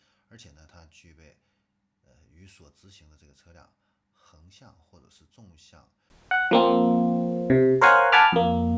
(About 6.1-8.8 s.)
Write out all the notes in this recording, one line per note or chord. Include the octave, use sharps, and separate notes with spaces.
F#5
F3 A#3 C4
C3
A#4 C5 C#5 F5 F#5 G#5
F#5 G#5 A5 B5 D6 F6
F2 A#3